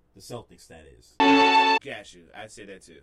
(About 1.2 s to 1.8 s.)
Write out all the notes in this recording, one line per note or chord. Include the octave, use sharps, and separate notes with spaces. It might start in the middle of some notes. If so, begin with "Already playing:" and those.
Already playing: C#4 F#4 A4 A5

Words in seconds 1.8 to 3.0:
Got you. I said that too.